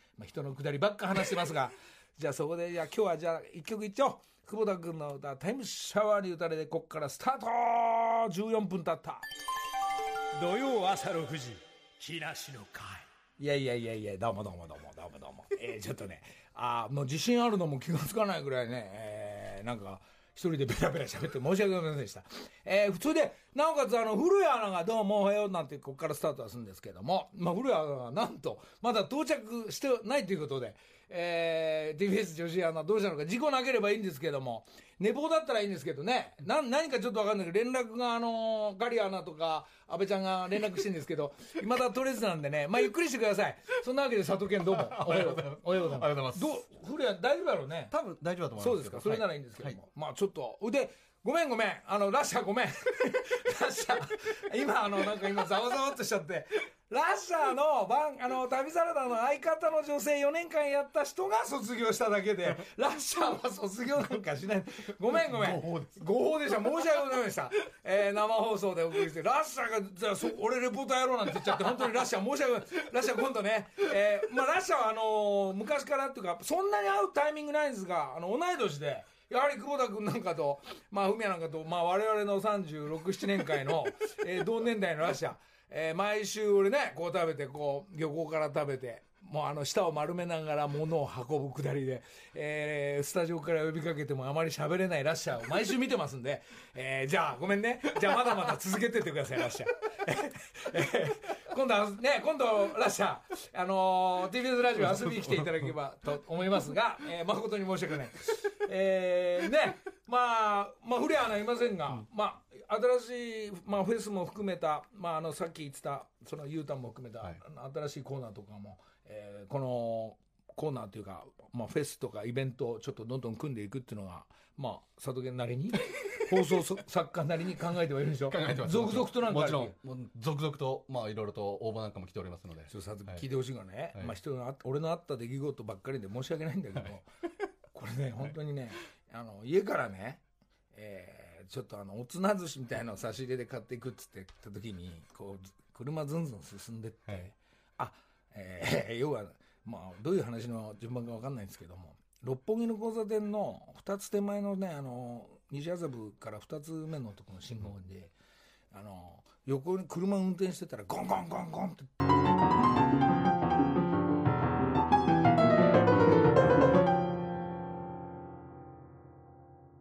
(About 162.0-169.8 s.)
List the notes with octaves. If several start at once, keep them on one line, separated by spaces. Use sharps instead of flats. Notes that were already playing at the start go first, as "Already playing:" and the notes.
Already playing: F#1 F#2 C6
D3 B5
F#3 A5
A#5
E2
B5
B2 C6
C#2 A5
C#3
G5
F3
F3 G5
E2
G5
C#3
F3
G2
D3
E1
E2
C3
E2 A5
C3 G#5
E3 G5
B1 F5
E5
A#2
D#5
F3 D5
A1 C5
B4
G2
A#4
E3 A4
F1 A#4
C5
D#2
B4
C#3 C5
F3 C#5
G5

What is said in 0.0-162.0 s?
まあ、人のくだりばっか話してますが、じゃあそこで、じゃあ今日はじゃあ一曲いっちゃおう。久保田君の歌、タイムシャワーに打たれて、こっからスタート !14 分経った。土曜朝6時、木梨の会。いやいやいやいや、どうもどうもどうもどうもどうも。えー、ちょっとね、あもう自信あるのも気がつかないぐらいね、えー、なんか、一人でベラベラ喋って申し訳ございませんでした。えー、普通で、なおかつあの、古谷アナがどうもおはようなんてここからスタートはするんですけども、まあ、古谷アナがなんと、まだ到着してないということで、えー、TBS 女子アナどうしたのか、事故なければいいんですけども、寝坊だったらいいんですけどね、な、何かちょっとわかんないけど、連絡があのー、ガリアナとか、安倍ちゃんが連絡してるんですけど、 未だ取れずなんでね、まあ、ゆっくりしてください。そんなわけで佐藤健どうも。おはようございます。おはようございます。どう、古谷大丈夫だろうね。多分大丈夫だと思います。そうですか、それならいいんですけども。はい、まあちょっと、腕、ごめんごめん。あの、ラッシャーごめん。ラッシャー。今、あの、なんか今、ざわざわっとしちゃって。ラッシャーの番、あの、旅サラダの相方の女性4年間やった人が卒業しただけで、ラッシャーは卒業なんかしない。ごめんごめん。誤報です誤報でした。申し訳ございませんでした。えー、生放送でお送りして、ラッシャーが、じゃあ、そ俺レポーターやろうなんて言っちゃって、本当にラッシャー申し訳ない。ラッシャー今度ね、えー、まあラッシャーはあのー昔からっていうか、そんなに会うタイミングないんですが、あの、同い年で、やはり久保田君なんかと、まあ、文也なんかと、まあ、我々の36、7年会の、えー同年代のラッシャー、えー毎週俺ね、こう食べて、こう、漁港から食べて、もうあの、舌を丸めながら物を運ぶくだりで、えースタジオから呼びかけてもあまり喋れないラッシャーを毎週見てますんで、えーじゃあ、ごめんね。じゃあ、まだまだ続けてってください、ラッシャー。えー今度はね、今度、ラッシャー、あのー TBS ラジオ遊びに来ていただければと思いますが、えー誠に申し訳ない。えーね、まあ、まあ、フレアはいませんが、まあ、新しい、まあ、フェスも含めた、まあ、あの、さっき言ってた、その U ターンも含めた、はい 新しいコーナーとかも、えーこの、コーナーというか、まあ、フェスとかイベントをちょっとどんどん組んでいくっていうのが、まあ、佐渡源なりに、放送そ作家なりに考えてはいるんでしょ考えてます。続々となんかもちろん続々とまあいろいろと応募なんかも来ておりますので。ちょっと聞いてほしいからね、はい。まあ、人があ俺のあった出来事ばっかりで申し訳ないんだけど、これね、本当にね、あの家からね、えーちょっとあのおつな寿司みたいなのを差し入れで買っていくっつって言った時にこうず車ずんずん進んでって、はい。あ、えー 要は、まあ、どういう話の順番か分かんないんですけども六本木の交差点の2つ手前のねあの西麻布から2つ目のところの信号で、あの横に車運転してたらゴンゴンゴンゴンって